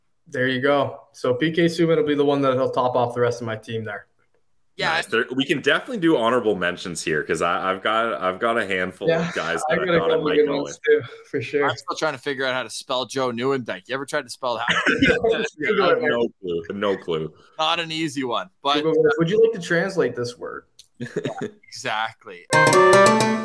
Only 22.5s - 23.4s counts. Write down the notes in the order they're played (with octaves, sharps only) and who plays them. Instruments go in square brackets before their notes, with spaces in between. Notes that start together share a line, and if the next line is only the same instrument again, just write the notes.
[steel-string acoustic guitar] D#3 [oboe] C5
[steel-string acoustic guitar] D#3
[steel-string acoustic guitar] F#3 [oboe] D5
[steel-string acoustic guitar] G3
A3
A3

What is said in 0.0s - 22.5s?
There you go. So PK Subban will be the one that he'll top off the rest of my team there. Yeah, Nice. There, we can definitely do honorable mentions here because I've got I've got a handful Yeah, of guys that I, got a thought I might go ones with. too, for sure. I'm still trying to figure out how to spell Joe Nieuwendyk. You ever tried to spell that? I no clue. No clue. Not an easy one, but Would you like to translate this word? exactly.